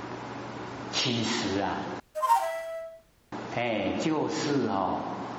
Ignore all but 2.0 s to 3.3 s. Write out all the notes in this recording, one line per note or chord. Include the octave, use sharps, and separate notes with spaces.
D#5
C6
A#5
G5
E5